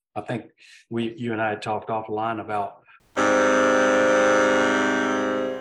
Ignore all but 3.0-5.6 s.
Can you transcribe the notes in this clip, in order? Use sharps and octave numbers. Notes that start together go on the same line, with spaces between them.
G#2 C3 G3 C4